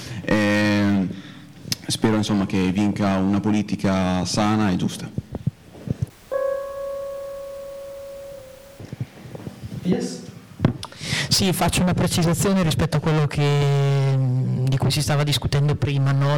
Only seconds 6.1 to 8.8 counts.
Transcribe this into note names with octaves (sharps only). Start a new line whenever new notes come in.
C5 C#5